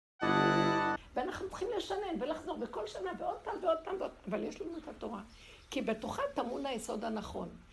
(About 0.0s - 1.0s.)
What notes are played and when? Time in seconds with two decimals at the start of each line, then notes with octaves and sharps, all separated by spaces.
0.22 G1 E4 D5 D#5 F#5 A5